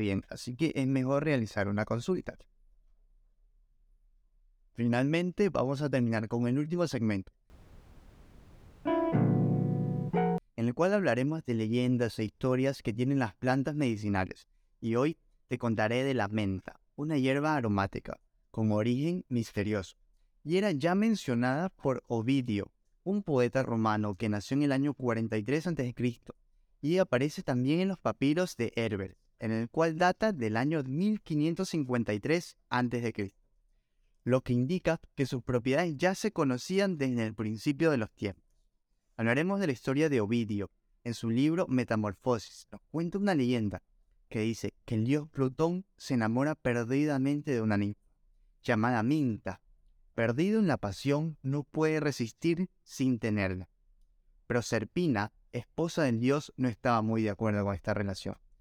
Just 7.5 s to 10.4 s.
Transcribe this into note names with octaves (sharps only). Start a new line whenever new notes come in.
D4 E4 F4
A#2 D3 F3 F#3 A3 B3
F3 G#4 A#4 F#5